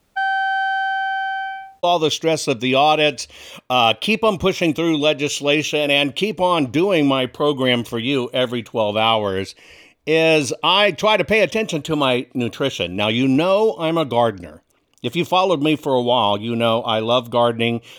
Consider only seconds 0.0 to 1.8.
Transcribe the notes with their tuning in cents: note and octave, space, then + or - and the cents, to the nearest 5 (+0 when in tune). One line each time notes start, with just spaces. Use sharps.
G5 -25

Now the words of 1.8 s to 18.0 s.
all the stress of the audits, uh, keep on pushing through legislation, and keep on doing my program for you every 12 hours is I try to pay attention to my nutrition. Now, you know I'm a gardener. If you followed me for a while, you know I love gardening.